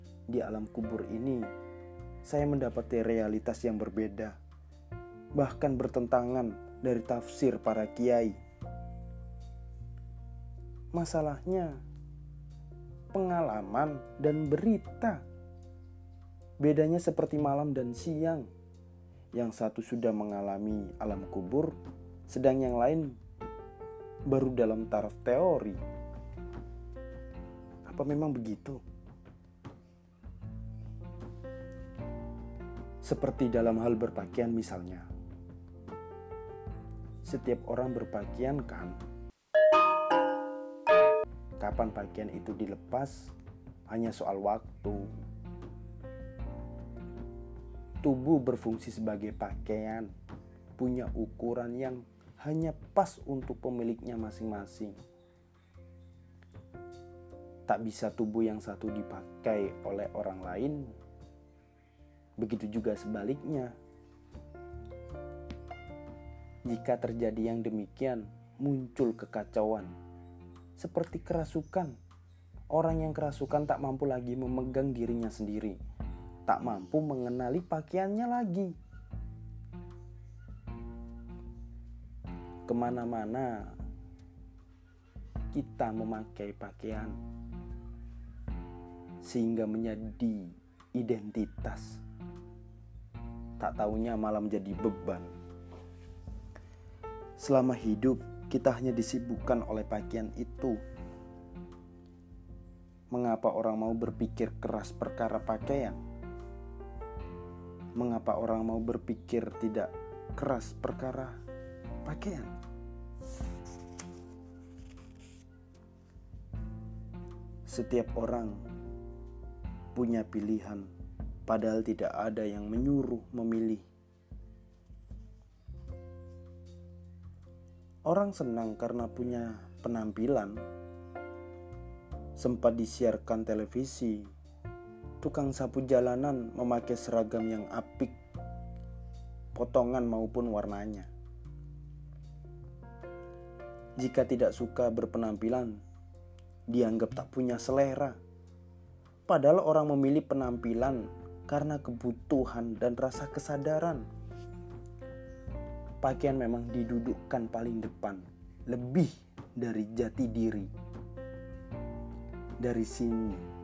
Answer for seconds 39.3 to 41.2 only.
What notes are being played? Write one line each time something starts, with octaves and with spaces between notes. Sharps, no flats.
D#5
E4 A#5 C6 D#6
D4 E4 C5 B5
A4 D#5 A#5